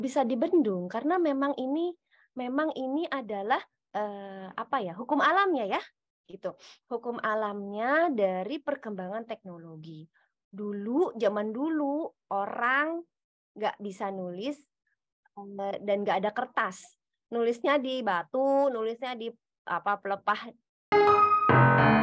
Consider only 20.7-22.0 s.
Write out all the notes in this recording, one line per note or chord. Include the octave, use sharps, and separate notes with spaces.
G#4
D#6
F1
D2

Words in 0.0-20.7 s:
bisa dibendung karena memang ini memang ini adalah uh, apa ya hukum alamnya ya gitu. Hukum alamnya dari perkembangan teknologi. Dulu zaman dulu orang nggak bisa nulis uh, dan nggak ada kertas. Nulisnya di batu nulisnya di apa pelepah